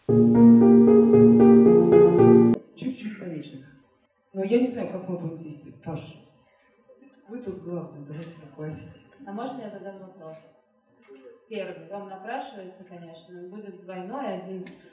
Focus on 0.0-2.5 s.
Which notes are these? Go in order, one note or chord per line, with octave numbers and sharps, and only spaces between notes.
A#2 G#4
A#2 A#3 A#4
A#3 G4
A#3 G#4
A#2 G#4
A#3 G4
F3 G#4
F3 G#4
A#2 G4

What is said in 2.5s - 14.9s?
чуть-чуть навечно. Но я не знаю, как мы будем действовать. Паша. Вы тут главное, давайте поклассите. А можно я задам вопрос? Первый, вам напрашивается, конечно, будет двойной, один,